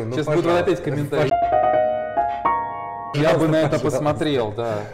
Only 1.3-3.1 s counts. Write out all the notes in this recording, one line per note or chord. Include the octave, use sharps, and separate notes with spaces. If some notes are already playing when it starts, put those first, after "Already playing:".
F5
F5
D#5 F#5
D#5 F#5
D#5 F#5
F5 G#5
A#5 C#6